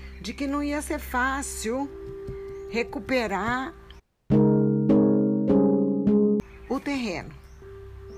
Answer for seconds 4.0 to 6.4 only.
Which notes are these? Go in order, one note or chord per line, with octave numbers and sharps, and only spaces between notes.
C#3 G#3 D#4 A#4
G#3 C4 D#4 A#4 C#5
G3 C#4 G#4 C5
G#3 C#4 G#4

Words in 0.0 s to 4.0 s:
de que não ia ser fácil recuperar